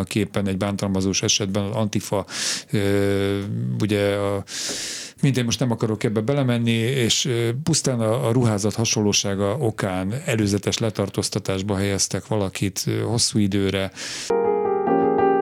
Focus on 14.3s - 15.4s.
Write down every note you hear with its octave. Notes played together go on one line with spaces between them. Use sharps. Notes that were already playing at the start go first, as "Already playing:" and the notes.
Already playing: G3 A#3 F4 G4 G#4 A#4
G#4
G4
F3 A#3 C#4 G4
G#4
G4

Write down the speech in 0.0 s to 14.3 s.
képen egy bántalmazós esetben, az Antifa, ugye a Minden most nem akarok ebbe belemenni, és pusztán a, a ruházat hasonlósága okán előzetes letartóztatásba helyeztek valakit hosszú időre,